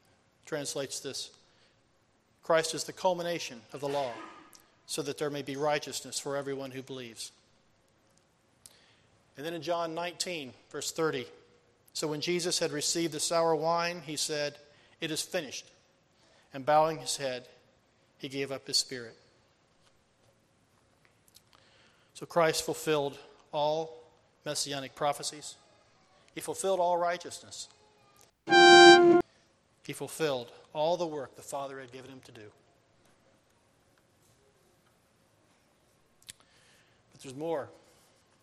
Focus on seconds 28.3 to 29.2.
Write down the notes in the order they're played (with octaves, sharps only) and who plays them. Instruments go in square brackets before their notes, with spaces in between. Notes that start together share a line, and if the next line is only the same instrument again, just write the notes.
[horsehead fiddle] F4 [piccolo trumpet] G5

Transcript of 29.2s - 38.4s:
He fulfilled all the work the Father had given him to do. But there's more.